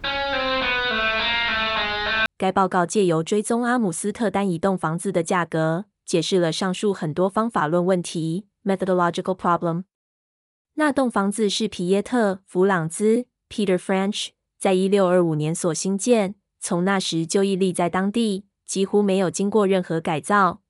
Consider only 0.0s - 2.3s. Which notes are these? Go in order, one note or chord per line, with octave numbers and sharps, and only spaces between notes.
C#4
C4
B3
A3
A#3
A3
G#3
A3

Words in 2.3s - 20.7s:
该报告借由追踪阿姆斯特丹一栋房子的价格，解释了上述很多方法论问题 （methodological problem）。那栋房子是皮耶特·弗朗兹 （Peter French） 在一六二五年所兴建，从那时就屹立在当地，几乎没有经过任何改造。